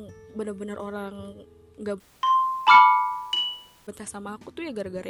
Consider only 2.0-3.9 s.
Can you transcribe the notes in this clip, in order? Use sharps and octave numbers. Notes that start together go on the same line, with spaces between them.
C6
A5 B5 D6 F6 C#7
F#7